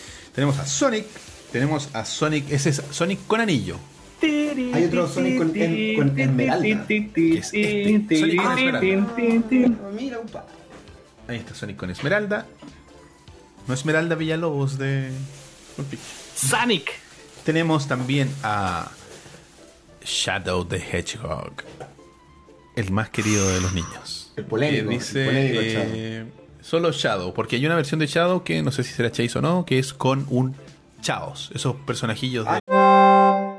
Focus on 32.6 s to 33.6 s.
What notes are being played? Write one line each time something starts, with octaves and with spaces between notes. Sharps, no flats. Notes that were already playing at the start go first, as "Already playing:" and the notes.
G3 C5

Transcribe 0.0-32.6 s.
Tenemos a Sonic. Tenemos a Sonic. Ese es Sonic con anillo. Hay otro Sonic con- en- con esmeralda. Que es este, Sonic con esmeralda. Mira, pa. Ahí está Sonic con Esmeralda. No Esmeralda Villalobos de... Sonic. Tenemos también a Shadow the Hedgehog. El más querido de los niños. El polémico, Que dice el polémico eh, solo Shadow, porque hay una versión de Shadow que no sé si será Chase o no, que es con un Chaos, esos personajillos Ah, de...